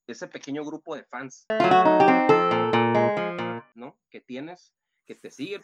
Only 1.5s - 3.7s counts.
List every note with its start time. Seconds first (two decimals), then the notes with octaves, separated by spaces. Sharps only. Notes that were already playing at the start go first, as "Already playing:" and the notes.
Already playing: A3
1.60 F#3 F4
1.71 F#4
1.85 D#4
2.00 G4
2.08 C4
2.29 F3 A4
2.51 A#2
2.73 A#2
2.95 G#3
3.17 F3
3.38 A#2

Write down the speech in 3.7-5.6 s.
¿no? Que tienes, que te sigue el